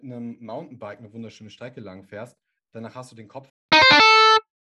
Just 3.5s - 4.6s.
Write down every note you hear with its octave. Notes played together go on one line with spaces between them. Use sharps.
D#4
C5
D4
A4